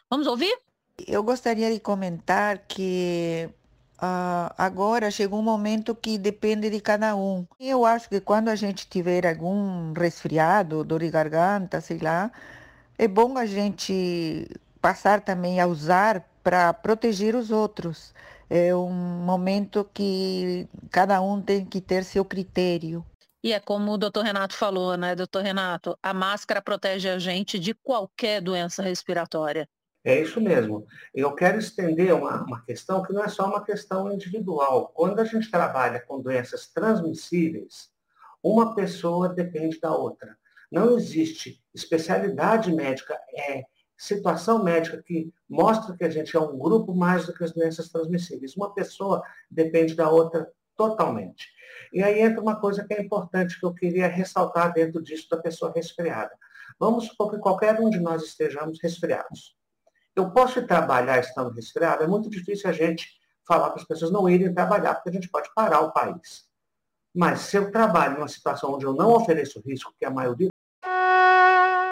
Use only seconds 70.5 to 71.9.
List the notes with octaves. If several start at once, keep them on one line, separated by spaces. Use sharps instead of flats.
F#4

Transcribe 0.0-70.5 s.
Vamos ouvir? Eu gostaria de comentar que Uh, agora chegou um momento que depende de cada um. Eu acho que quando a gente tiver algum resfriado, dor de garganta, sei lá, é bom a gente passar também a usar para proteger os outros. É um momento que cada um tem que ter seu critério. E é como o doutor Renato falou, né, doutor Renato? A máscara protege a gente de qualquer doença respiratória. É isso mesmo. Eu quero estender uma, uma questão que não é só uma questão individual. Quando a gente trabalha com doenças transmissíveis, uma pessoa depende da outra. Não existe especialidade médica, é situação médica que mostra que a gente é um grupo mais do que as doenças transmissíveis. Uma pessoa depende da outra totalmente. E aí entra uma coisa que é importante que eu queria ressaltar dentro disso da pessoa resfriada. Vamos supor que qualquer um de nós estejamos resfriados. Eu posso ir trabalhar estando resfriado, é muito difícil a gente falar para as pessoas não irem trabalhar, porque a gente pode parar o país. Mas se eu trabalho numa situação onde eu não ofereço risco, que é a maioria